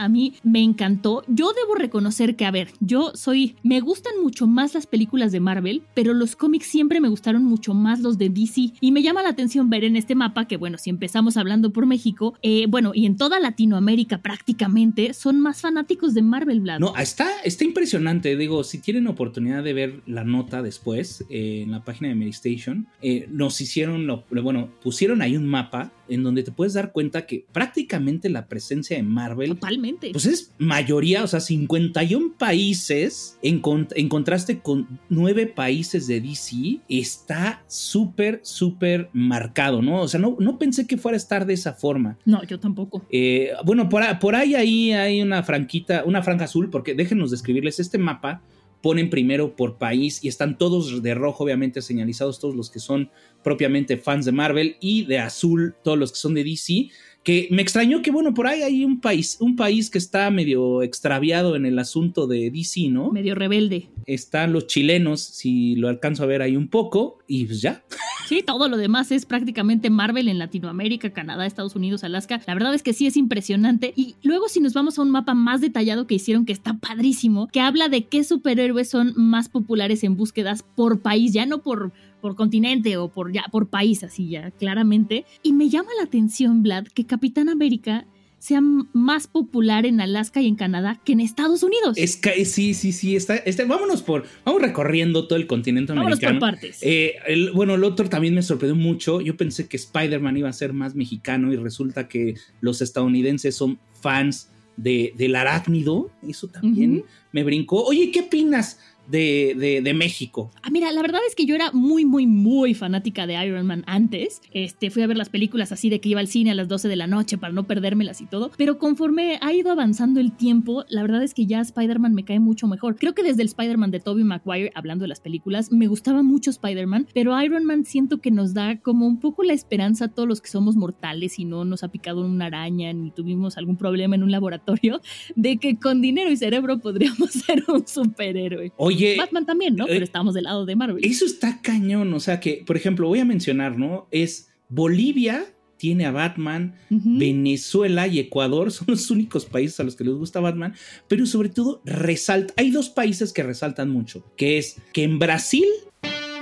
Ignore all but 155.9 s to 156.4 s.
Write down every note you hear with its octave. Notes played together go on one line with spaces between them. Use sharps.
D4